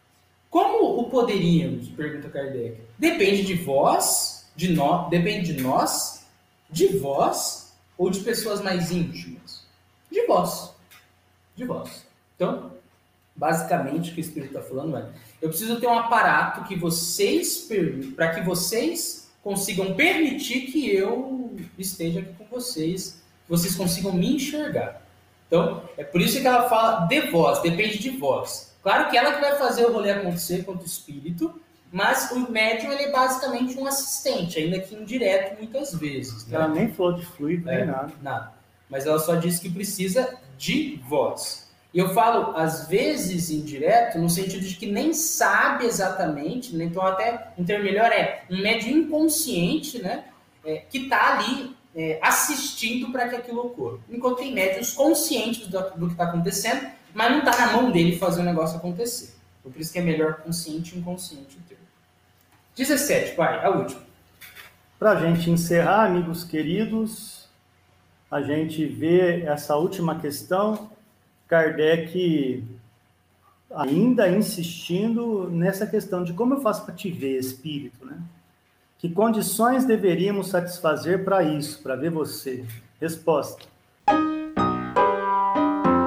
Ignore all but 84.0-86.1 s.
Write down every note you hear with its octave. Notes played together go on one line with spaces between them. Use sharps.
D#4 D#5 G#5
B1 D#6
G3 G#4 B4
D4 D#5
F2 C4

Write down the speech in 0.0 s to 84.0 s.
Como o poderíamos? Pergunta Kardec. Depende de vós, de nós, depende de nós, de vós ou de pessoas mais íntimas? De vós. De vós. Então, basicamente o que o Espírito está falando é: eu preciso ter um aparato que vocês para que vocês consigam permitir que eu esteja aqui com vocês, que vocês consigam me enxergar. Então, é por isso que ela fala de vós, depende de vós. Claro que ela que vai fazer o rolê acontecer quanto espírito, mas o médium ele é basicamente um assistente, ainda que indireto muitas vezes. Né? Ela nem falou de fluido, é, nem nada. Nada. Mas ela só disse que precisa de voz. E eu falo, às vezes, indireto, no sentido de que nem sabe exatamente, né? então até um termo melhor é um médio inconsciente, né? É, que está ali é, assistindo para que aquilo ocorra. Enquanto tem médios conscientes do, do que está acontecendo, mas não está na mão dele fazer o negócio acontecer. Então, por isso que é melhor consciente e inconsciente o termo. 17, pai, a última. Para a gente encerrar, amigos queridos, a gente vê essa última questão Kardec ainda insistindo nessa questão de como eu faço para te ver, espírito, né? Que condições deveríamos satisfazer para isso, para ver você? Resposta: